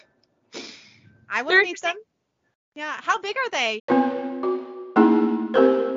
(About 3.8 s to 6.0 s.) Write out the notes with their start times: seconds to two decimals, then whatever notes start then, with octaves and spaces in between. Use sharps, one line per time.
3.88 B3 C4 F4 B4 C#5
4.43 F#4
4.96 A3 A#3 C#4 D#4 E4 G#4
5.54 C4 G4 A#4 C5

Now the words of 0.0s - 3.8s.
I will meet them. Yeah. How big are they?